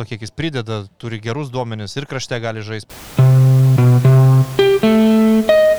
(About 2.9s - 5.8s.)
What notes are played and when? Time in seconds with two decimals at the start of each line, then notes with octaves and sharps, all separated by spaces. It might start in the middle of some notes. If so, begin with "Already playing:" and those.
3.19 C3
3.78 B2
4.05 C3
4.59 G4
4.83 A3
5.49 D#5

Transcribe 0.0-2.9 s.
kiek jis prideda, turi gerus duomenis ir krašte gali žaisti